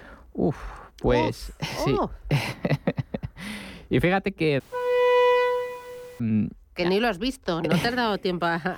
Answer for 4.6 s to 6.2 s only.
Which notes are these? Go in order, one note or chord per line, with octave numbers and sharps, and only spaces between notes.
B4